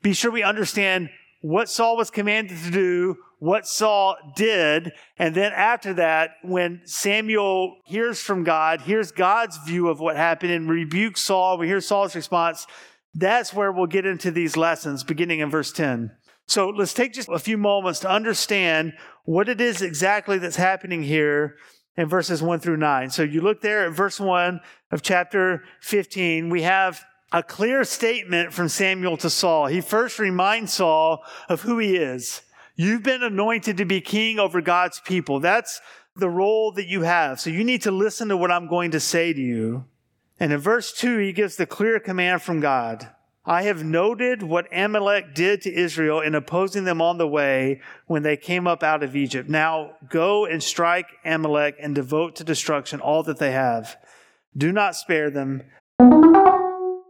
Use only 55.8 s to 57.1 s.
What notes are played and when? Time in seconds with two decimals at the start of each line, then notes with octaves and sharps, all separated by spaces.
56.00 B3
56.11 D#4
56.23 E4
56.34 G4
56.46 F#4